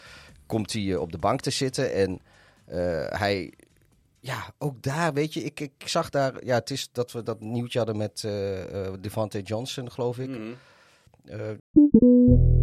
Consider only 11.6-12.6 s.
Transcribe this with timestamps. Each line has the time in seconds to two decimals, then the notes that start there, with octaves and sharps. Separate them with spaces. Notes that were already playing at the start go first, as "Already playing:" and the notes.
11.76 D4
11.94 A3
12.02 B3
12.27 E1 E2 B2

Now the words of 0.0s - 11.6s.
komt hij op de bank te zitten. En hij, ja, ook daar, weet je, ik, ik zag daar, ja, het is dat we dat nieuwtje hadden met Devante Johnson, geloof ik. Mm -hmm.